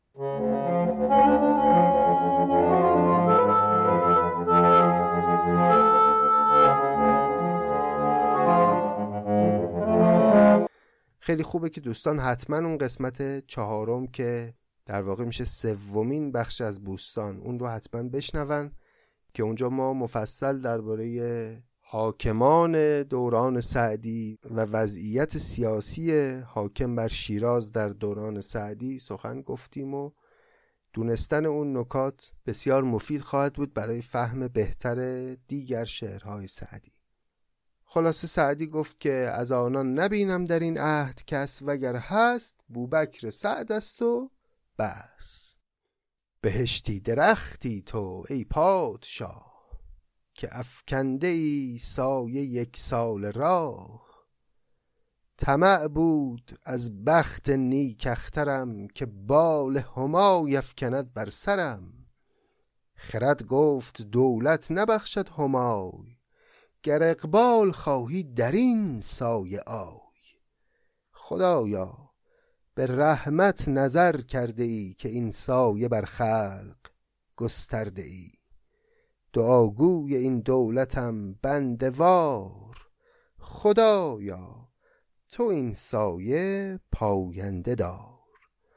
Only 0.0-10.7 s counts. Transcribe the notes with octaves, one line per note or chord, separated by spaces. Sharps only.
C#3
D2
C#3
F3
D2
D2
D2 C#4
D2 D4
D2 D4
D2 C#4
F3
D2
F2
F2
F2
F2 C#4
F3 D4
F#4
F2 F4
F3 D4
G#2 F4
G#2 A4
G#2 B4
A4
G#2
F3
F2 B4
F2 A4
F2 B4
F2
F2 A4
F3 A4
F2 G#4
F2
F2
F2
F2
F3
D2 A4
D2
D2
D2
D2
D2
C#3 G#4
C#3
D2
C#3
D2
F3
D2
D3
D2
D3
D2
D2 F#4
F3 F4
G#2
D4
G#2
G#2
G#2
G#2
F2
F2
F2
G#3
F2 A3
F3 A3
C#3 A3
F3 G#3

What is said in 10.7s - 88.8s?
خیلی خوبه که دوستان حتما اون قسمت چهارم که در واقع میشه سومین بخش از بوستان. اون رو حتما بشنون که اونجا ما مفصل درباره حاکمان دوران سعدی و وضعیت سیاسی حاکم بر شیراز در دوران سعدی سخن گفتیم و دونستن اون نکات بسیار مفید خواهد بود برای فهم بهتر دیگر شعرهای سعدی. خلاصه سعدی گفت که از آنان نبینم در این عهد کس وگر هست بوبکر سعد است و بس. بهشتی درختی تو ای پادشاه که افکنده ای سایه یک سال راه. طمع بود از بخت نیکخترم که بال همای افکند بر سرم. خرد گفت دولت نبخشد همای گر اقبال خواهی در این سایه آی. خدایا به رحمت نظر کرده ای که این سایه بر خلق گسترده ای. دعاگوی این دولتم بندوار خدایا تو این سایه پاینده دار.